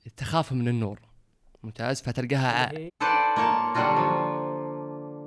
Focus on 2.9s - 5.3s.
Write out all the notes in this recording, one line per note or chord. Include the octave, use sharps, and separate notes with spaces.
A4 B4 C5 D5 F#5 A5
A#3 F4 C#5 A5
D3 F#3 G3 D4 F4 F#4
F3